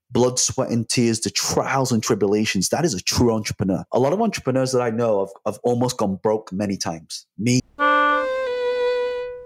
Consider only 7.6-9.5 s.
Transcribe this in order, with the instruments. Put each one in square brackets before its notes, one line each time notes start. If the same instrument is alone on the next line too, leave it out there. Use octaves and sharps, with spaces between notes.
[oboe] D4 [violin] C5
[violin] C5
B4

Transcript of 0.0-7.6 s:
blood, sweat, and tears, the trials and tribulations. That is a true entrepreneur. A lot of entrepreneurs that I know have, have almost gone broke many times, me